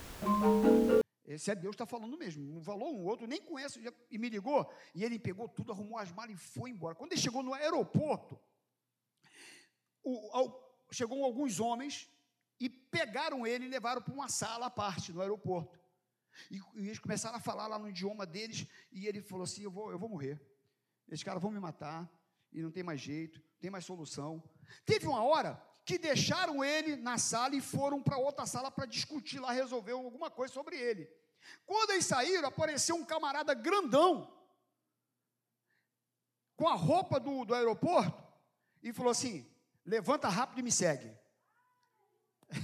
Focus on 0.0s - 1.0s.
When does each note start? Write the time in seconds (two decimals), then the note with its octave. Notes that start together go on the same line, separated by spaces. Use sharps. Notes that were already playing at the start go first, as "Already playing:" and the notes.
0.22 G3 G#3 F#4 C6
0.41 G#3 A4 G5 A#5
0.63 A#3 C#4 D#4 A4 B4 D#5
0.88 F#4 A4 B4 C5